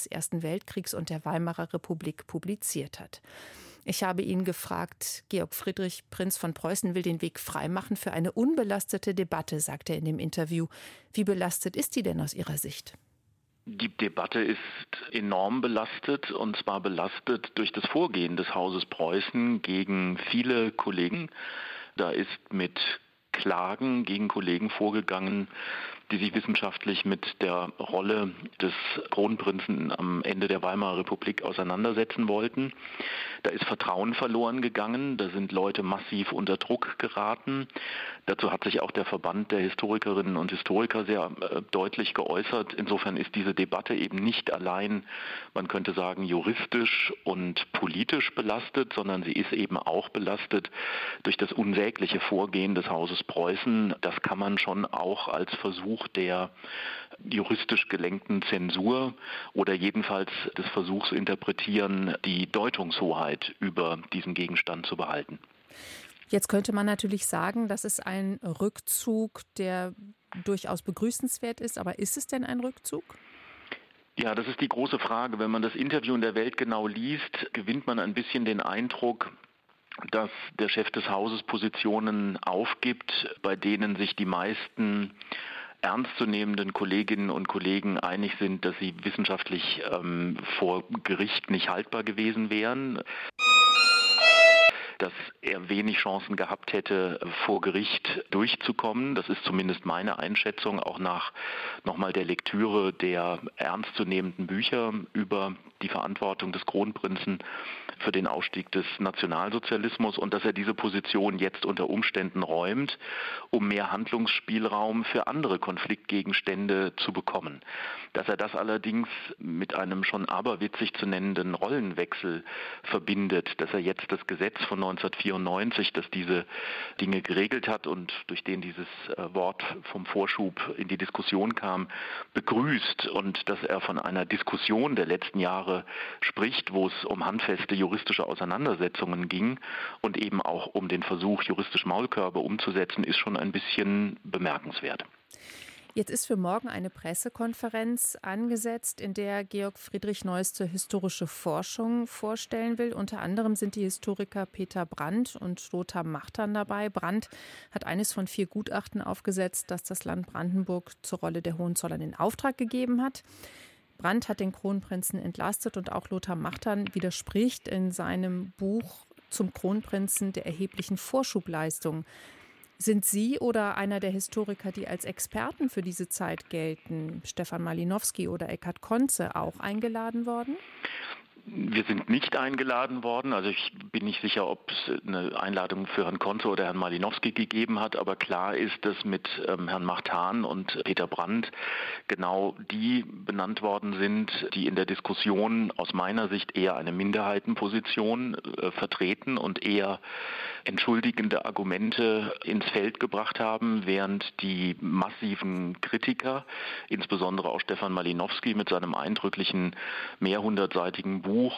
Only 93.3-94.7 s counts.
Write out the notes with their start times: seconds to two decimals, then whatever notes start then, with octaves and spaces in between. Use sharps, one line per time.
93.42 D#6
93.78 F6
94.21 E5